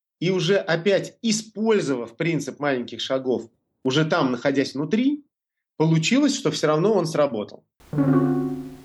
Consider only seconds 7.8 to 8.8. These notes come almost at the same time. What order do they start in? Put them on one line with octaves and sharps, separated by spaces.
D3 C#4 C4 F4 F#4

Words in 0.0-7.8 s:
и уже опять использовав принцип маленьких шагов, уже там находясь внутри, получилось, что все равно он сработал.